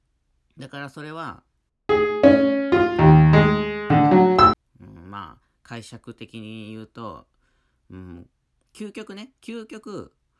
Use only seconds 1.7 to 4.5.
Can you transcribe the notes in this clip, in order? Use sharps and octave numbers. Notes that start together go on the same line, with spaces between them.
G#4
C#4
F4
D#2
G#3
D3
F#3
E6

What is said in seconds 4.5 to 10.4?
うん、まあ、解釈的に言うと、うん、究極ね、究極、